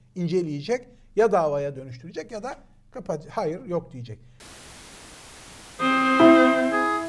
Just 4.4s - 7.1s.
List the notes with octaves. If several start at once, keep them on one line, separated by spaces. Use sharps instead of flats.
C4 C5 D#6
E4
G#4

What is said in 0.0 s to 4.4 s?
İnceleyecek. Ya davaya dönüştürecek ya da kapat hayır yok diyecek.